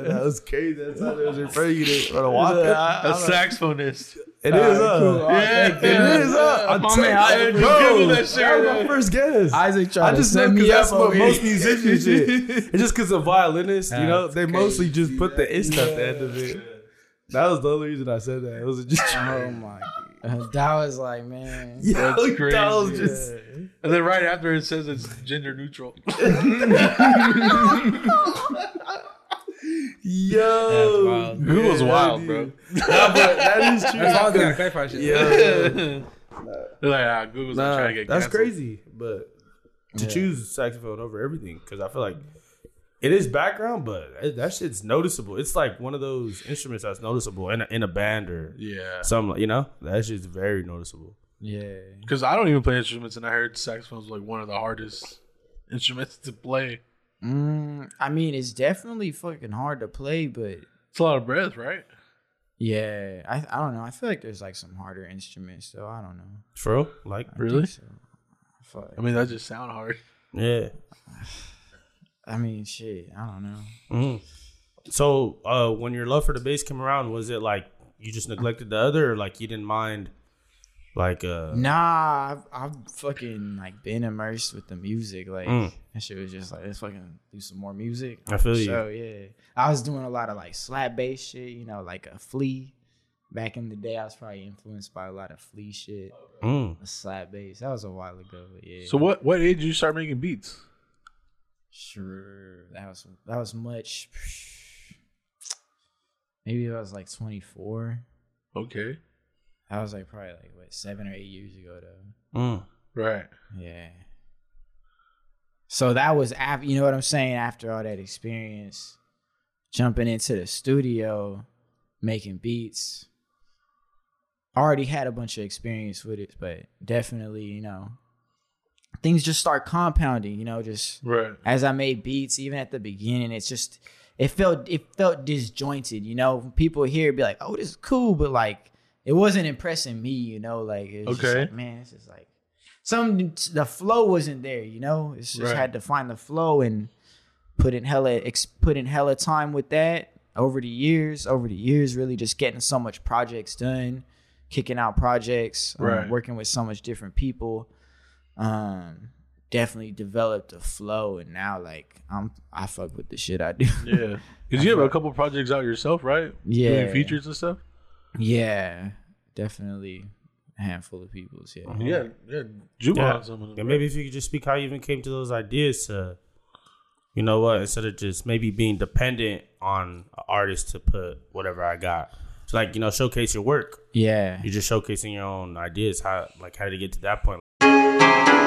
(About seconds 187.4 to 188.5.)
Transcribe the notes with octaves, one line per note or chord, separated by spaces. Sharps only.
C#4 G#4 D#5
C3 F#3 G4 C5 G#5
B3 D4 E4 F4 G#4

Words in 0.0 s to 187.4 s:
That was crazy. That's how they was referring you to for the walk. A saxophonist. It is, huh? cool. Oh, Yeah, it is, huh? I'm My telling man, I- you, just bro, Google that shit that was my first guess. Isaac tried to just know set because me that's up what most musicians shit. It's just because of violinists, you know, they crazy. mostly just put the ist at the end of it. That was the only reason I said that. It was just Oh my god. That was like, man. yeah, That's that crazy. was just And then right after it says it's gender neutral. yo. Wild. Google's Yeah, wild, dude. bro. Nah, but that is true. As long as you gotta clarify shit. Yeah. They're like, ah, Google's not Nah, trying to get that's canceled. crazy. But to choose saxophone over everything, because I feel like it is background, but it- that shit's noticeable. It's like one of those instruments that's noticeable in a, in a band or Yeah. something. You know, that shit's very noticeable. Yeah. Because I don't even play instruments, and I heard saxophone's like one of the hardest instruments to play. Mm, I mean, it's definitely fucking hard to play, but It's a lot of breath, right? yeah, I I don't know. I feel like there's like some harder instruments, so I don't know. True. Like, I Really? think so. Fuck. I mean, that just sound hard. yeah. I mean, shit. I don't know. Mhm. So, uh, when your love for the bass came around, was it like you just neglected the other, or like you didn't mind, like, uh, Nah, I've, I've fucking like been immersed with the music. Like Mm. that shit was just like let's fucking do some more music. I feel you. So yeah, I was doing a lot of like slap bass shit. You know, like a Flea. Back in the day, I was probably influenced by a lot of Flea shit. mm, A slap bass. That was a while ago. But yeah. So, what what age did you start making beats? Sure. That was that was much. Maybe I was like 24. Okay. That was like probably like what seven or eight years ago though. mm. Right. Yeah. So that was after you know what I'm saying. After all that experience, jumping into the studio, making beats. I already had a bunch of experience with it, but definitely you know things just start compounding. You know, just Right. as I made beats, even at the beginning, it's just it felt it felt disjointed. You know, people here be like, "Oh, this is cool," but like it wasn't impressing me. You know, like it was just Okay. like, man, this is like some the flow wasn't there. You know, it's just Right. had to find the flow and put in hella ex, put in hella time with that over the years. Over the years, really just getting so much projects done, kicking out projects, um, working with so much different people um definitely developed a flow and now like i'm i fuck with the shit i do Yeah. Because you have a couple projects out yourself, right? Yeah. Doing features and stuff. yeah definitely a handful of people's. Yeah. Yeah, yeah, Juma Yeah. some of them. And maybe if you could just speak how you even came to those ideas to, you know what, instead of just maybe being dependent on an artist to put whatever I got. So like, you know, showcase your work. Yeah. You're just showcasing your own ideas. How like how did you get to that point?